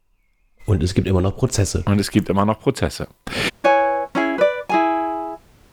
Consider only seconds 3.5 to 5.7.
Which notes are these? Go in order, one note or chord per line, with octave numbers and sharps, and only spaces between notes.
E4 B4 C#5 G#5
C#4 E4 G#4
B4 D5
E4 G#4 G#5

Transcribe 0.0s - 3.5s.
Und es gibt immer noch Prozesse. Und es gibt immer noch Prozesse.